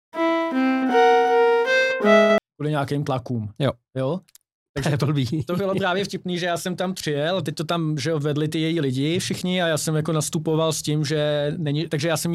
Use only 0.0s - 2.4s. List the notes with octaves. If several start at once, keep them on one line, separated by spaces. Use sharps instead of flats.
E4
C4
A#4 F#5
A#4
C5
G#3 E5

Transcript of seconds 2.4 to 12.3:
kvůli nějakým tlakům. Jo. jo? Takže to, to bylo právě vtipný, že já jsem tam přijel, teď to tam, že vedli ty její lidi všichni a já jsem jako nastupoval s tím, že není, takže já jsem